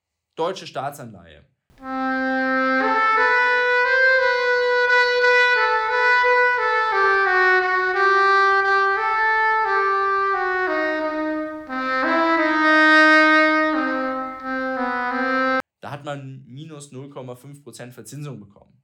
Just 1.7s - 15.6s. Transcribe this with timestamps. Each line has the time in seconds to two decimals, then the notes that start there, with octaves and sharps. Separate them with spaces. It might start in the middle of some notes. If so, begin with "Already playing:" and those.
1.81 C4
2.83 A4
3.17 B4
3.85 C5
4.19 B4
4.88 B4
5.22 B4
5.56 A4
5.90 B4
6.24 B4
6.59 A4
6.93 G4
7.26 F#4
7.61 F#4
7.95 G4
8.63 G4
8.97 A4
9.65 G4
10.34 F#4
10.67 D#4
11.02 D#4
11.69 C4
12.04 E4
12.38 D#4
13.75 C4
14.42 C4
14.77 B3
15.11 C4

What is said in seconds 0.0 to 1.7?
deutsche Staatsanleihe